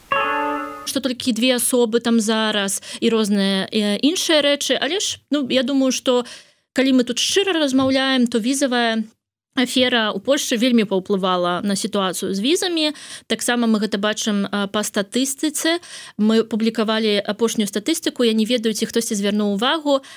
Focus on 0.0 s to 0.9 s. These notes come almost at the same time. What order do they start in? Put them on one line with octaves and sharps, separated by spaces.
C#5 A4 G#4 D4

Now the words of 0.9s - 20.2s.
что толькі две асобы там зараз і розныя іншыя рэчы. Але ж ну я думаю что у калі мы тут шчыра размаўляем то візавая афера у Польшчы вельмі паўплывала на сітуацыю з візамі. Таксама мы гэта бачым па статыстыцы. Мы публікавалі апошнюю статыстыку. Я не ведаю ці хтосьці звярнуў увагу